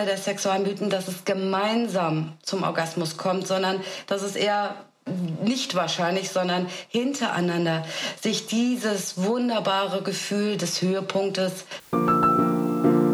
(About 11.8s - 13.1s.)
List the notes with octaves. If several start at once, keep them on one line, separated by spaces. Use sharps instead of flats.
D3 F3 A#3 D6
E6
E6
D3 F3 A#3
D3 F3 A#3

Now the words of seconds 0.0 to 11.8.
der Sexualmythen, dass es gemeinsam zum Orgasmus kommt, sondern dass es eher nicht wahrscheinlich, sondern hintereinander sich dieses wunderbare Gefühl des Höhepunktes